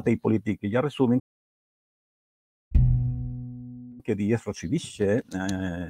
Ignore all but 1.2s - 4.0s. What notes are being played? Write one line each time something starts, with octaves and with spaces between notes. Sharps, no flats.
B2